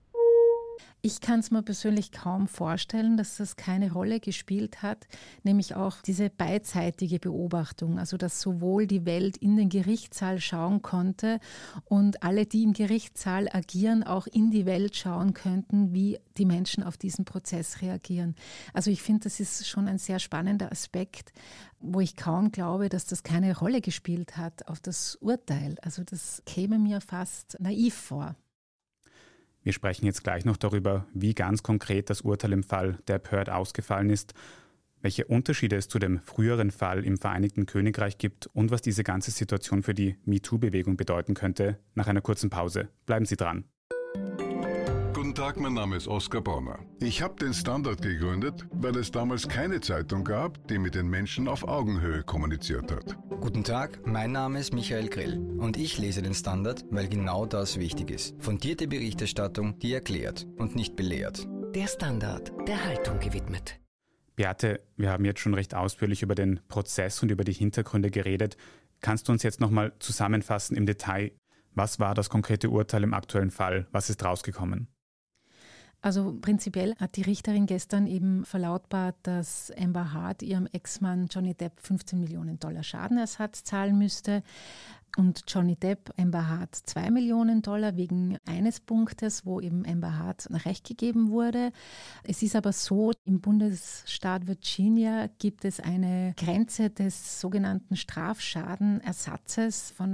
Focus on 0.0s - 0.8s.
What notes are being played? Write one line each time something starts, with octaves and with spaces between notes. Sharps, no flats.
A#4